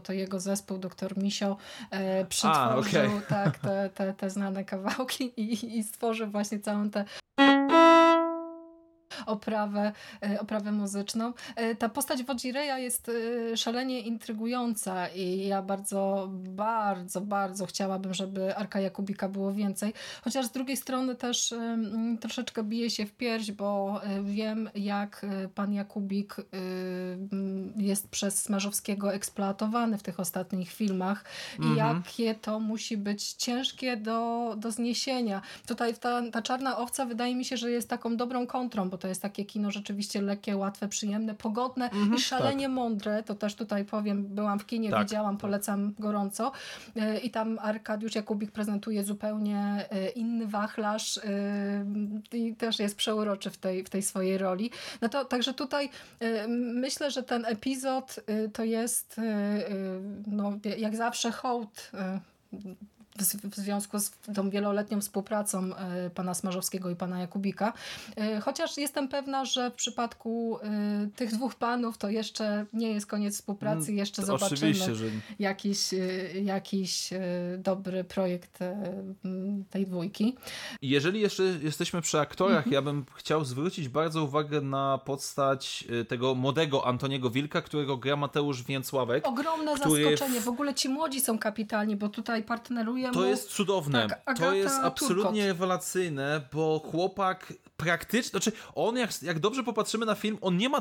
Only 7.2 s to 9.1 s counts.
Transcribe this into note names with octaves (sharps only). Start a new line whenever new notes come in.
C#4
E4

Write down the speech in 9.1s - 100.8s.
oprawę, e, oprawę muzyczną. Ta postać Wodzireja jest szalenie intrygująca i ja bardzo, bardzo, bardzo chciałabym, żeby Arka Jakubika było więcej. Chociaż z drugiej strony też troszeczkę bije się w pierś, bo wiem, jak pan Jakubik Kubik y, jest przez Smarzowskiego eksploatowany w tych ostatnich filmach i mhm. jakie to musi być ciężkie do, do zniesienia. Tutaj ta, ta Czarna Owca wydaje mi się, że jest taką dobrą kontrą, bo to jest takie kino rzeczywiście lekkie, łatwe, przyjemne, pogodne mhm, i szalenie tak. mądre. To też tutaj powiem, byłam w kinie, tak. widziałam, polecam gorąco. Y, I tam Arkadiusz Jakubik prezentuje zupełnie y, inny wachlarz i też jest przeuroczy w tej, w tej swojej roli. No to także tutaj Y, myślę, że ten epizod y, to jest y, no, jak zawsze hołd w związku z tą wieloletnią współpracą e, pana Smarzowskiego i pana Jakubika. E, chociaż jestem pewna, że w przypadku e, tych dwóch panów to jeszcze nie jest koniec współpracy, mm, jeszcze to zobaczymy że... jakiś, jakiś dobry projekt tej dwójki. Jeżeli jeszcze jesteśmy przy aktorach, mhm. ja bym chciał zwrócić bardzo uwagę na postać tego młodego Antoniego Wilka, którego gra Mateusz Więcławek. Ogromne który... zaskoczenie. W ogóle ci młodzi są kapitalni, bo tutaj partneruje to jest cudowne. Tak, to jest absolutnie Turkot. rewelacyjne, bo chłopak praktycznie, znaczy on jak, jak dobrze popatrzymy na film, on nie ma